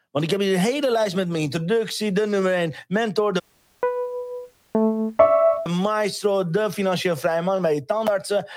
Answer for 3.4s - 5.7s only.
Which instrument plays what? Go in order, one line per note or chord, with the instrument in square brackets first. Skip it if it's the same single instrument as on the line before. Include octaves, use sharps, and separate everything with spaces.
[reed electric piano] B4
A3
[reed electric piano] D5 C#6 [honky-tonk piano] E5